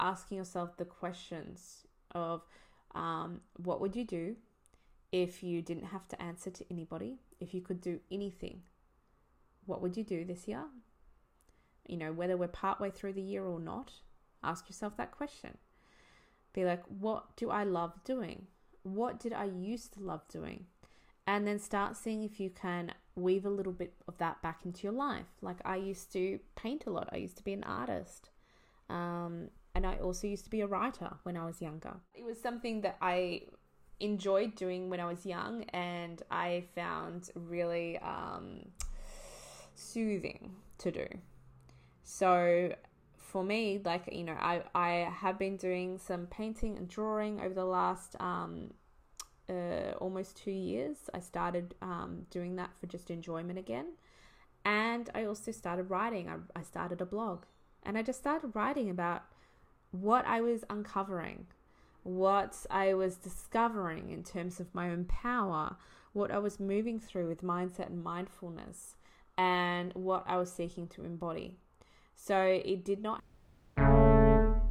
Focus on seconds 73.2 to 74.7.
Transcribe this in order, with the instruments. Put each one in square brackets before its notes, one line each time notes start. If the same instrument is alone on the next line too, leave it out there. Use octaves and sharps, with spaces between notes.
[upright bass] D#1 [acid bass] C#3 [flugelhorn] A3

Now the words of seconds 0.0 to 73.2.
asking yourself the questions of um, what would you do if you didn't have to answer to anybody? If you could do anything, what would you do this year? You know, whether we're partway through the year or not, ask yourself that question. Be like, what do I love doing? What did I used to love doing? And then start seeing if you can weave a little bit of that back into your life. Like I used to paint a lot, I used to be an artist. Um, and I also used to be a writer when I was younger. It was something that I enjoyed doing when I was young and I found really um, soothing to do. So for me, like, you know, I, I have been doing some painting and drawing over the last um, uh, almost two years. I started um, doing that for just enjoyment again. And I also started writing. I, I started a blog. And I just started writing about what I was uncovering, what I was discovering in terms of my own power, what I was moving through with mindset and mindfulness, and what I was seeking to embody. So it did not